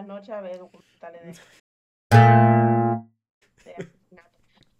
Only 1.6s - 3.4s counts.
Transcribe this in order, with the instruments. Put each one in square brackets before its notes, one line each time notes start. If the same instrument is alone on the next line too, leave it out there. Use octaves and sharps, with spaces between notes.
[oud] A#2 A3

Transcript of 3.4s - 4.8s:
de, de asesinato.